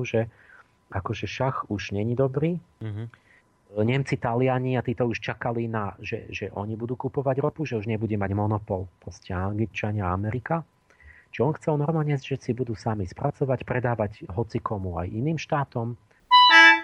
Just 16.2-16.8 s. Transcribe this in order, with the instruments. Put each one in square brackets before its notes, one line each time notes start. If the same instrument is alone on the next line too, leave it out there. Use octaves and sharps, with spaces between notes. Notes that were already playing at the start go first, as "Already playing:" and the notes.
[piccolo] B5
[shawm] E4 [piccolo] A5
[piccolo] A5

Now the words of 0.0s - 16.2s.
že akože šach už není dobrý. Mm-hmm. Nemci, Taliani a títo už čakali na, že, že oni budú kupovať ropu, že už nebude mať monopol. Proste Angličania a Amerika. Čiže on chcel normálne, že si budú sami spracovať, predávať hocikomu aj iným štátom